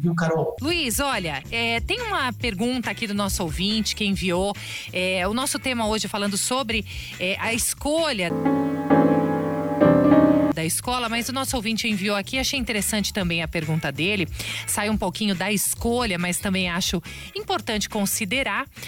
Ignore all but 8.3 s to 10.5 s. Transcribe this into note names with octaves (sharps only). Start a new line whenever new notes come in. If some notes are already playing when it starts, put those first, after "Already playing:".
Already playing: G2 E3 A3 C4
C#4
G2 E3 A3 C4 C#4
E2 B2 G3 C4 D4
D4
C#4 D#4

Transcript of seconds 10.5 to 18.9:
da escola, mas o nosso ouvinte enviou aqui. Achei interessante também a pergunta dele. Sai um pouquinho da escolha, mas também acho importante considerar,